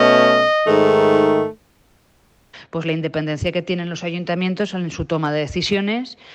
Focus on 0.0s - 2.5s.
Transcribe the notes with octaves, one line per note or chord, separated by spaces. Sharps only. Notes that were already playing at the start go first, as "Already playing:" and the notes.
Already playing: B2 A3 C#4 D#5
G#2 D#3 A3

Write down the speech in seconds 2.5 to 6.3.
pues la independencia que tienen los ayuntamientos en su toma de decisiones,